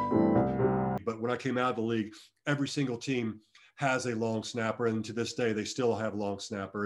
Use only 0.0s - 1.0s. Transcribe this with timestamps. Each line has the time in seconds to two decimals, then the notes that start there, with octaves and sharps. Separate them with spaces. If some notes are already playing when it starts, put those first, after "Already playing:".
Already playing: G1 B5
0.11 G2 E3 A3 C4
0.35 C2
0.59 C3 G3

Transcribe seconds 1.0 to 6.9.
But when I came out of the league, every single team has a long snapper, and to this day they still have long snapper.